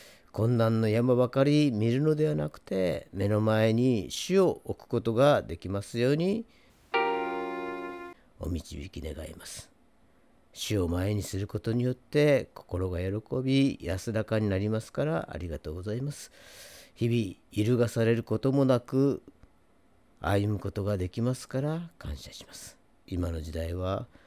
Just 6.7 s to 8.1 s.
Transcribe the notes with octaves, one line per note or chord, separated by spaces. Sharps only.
F#2 F4 G4 A#4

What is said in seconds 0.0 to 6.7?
困難の山ばかり見るのではなくて目の前に死を置くことができますように